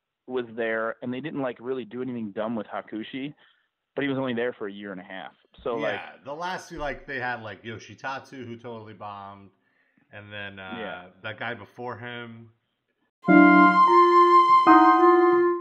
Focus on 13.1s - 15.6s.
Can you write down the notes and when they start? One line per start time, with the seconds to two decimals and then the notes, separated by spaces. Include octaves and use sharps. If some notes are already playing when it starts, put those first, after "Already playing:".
13.28 F#3 D4 E4 F5 C6
13.88 F4 A#5
14.67 D#4 E4 F#5 D#6
14.98 F4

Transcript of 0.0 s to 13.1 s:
was there, and they didn't like really do anything dumb with Hakushi, but he was only there for a year and a half. So like, yeah, the last few like they had like Yoshitatsu who totally bombed, and then uh, Yeah. that guy before him.